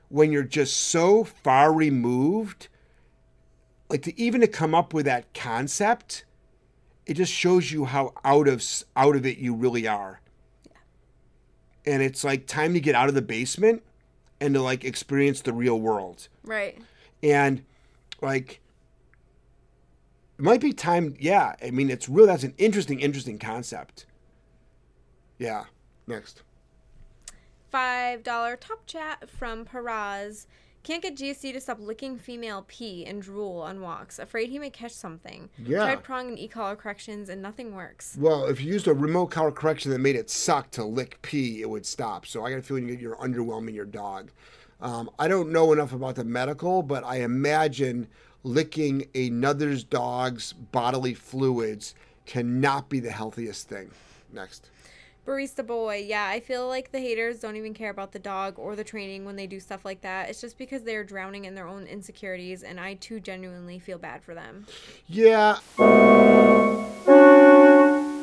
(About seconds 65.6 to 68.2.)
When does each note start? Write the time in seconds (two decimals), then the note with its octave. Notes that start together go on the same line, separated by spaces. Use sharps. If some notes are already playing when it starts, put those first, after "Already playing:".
65.79 C2 B2 G#3 A3 B3 C#6
67.08 C#4 D4 F#4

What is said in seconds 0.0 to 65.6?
when you're just so far removed, like to even to come up with that concept, it just shows you how out of out of it you really are. And it's like time to get out of the basement and to like experience the real world. Right. And like it might be time yeah, I mean it's real that's an interesting, interesting concept. Yeah. Next. Five dollar top chat from Paraz. Can't get GSD to stop licking female pee and drool on walks. Afraid he may catch something. Yeah. Tried prong and e-collar corrections and nothing works. Well, if you used a remote collar correction that made it suck to lick pee, it would stop. So I got a feeling you- you're underwhelming your dog. Um, I don't know enough about the medical, but I imagine licking another's dog's bodily fluids cannot be the healthiest thing. Next. Barista boy, yeah, I feel like the haters don't even care about the dog or the training when they do stuff like that. It's just because they're drowning in their own insecurities, and I too genuinely feel bad for them. Yeah,